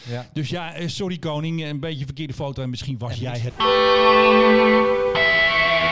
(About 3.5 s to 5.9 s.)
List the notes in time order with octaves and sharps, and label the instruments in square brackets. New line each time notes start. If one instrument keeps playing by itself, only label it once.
[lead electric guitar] A3 [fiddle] G4 B4
[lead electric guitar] E2 E5
[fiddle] C#6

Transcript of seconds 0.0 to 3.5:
Ja. Dus ja, eh, sorry koning, een beetje verkeerde foto en misschien was En jij misschien-